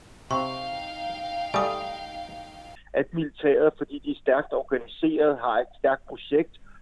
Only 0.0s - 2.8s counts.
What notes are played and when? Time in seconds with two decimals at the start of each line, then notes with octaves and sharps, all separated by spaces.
0.31 C3 D#4 F5 G5 C#6
1.54 G3 A3 G#5 D#6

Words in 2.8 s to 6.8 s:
at militæret, fordi de er stærkt organiseret, har et stærkt projekt,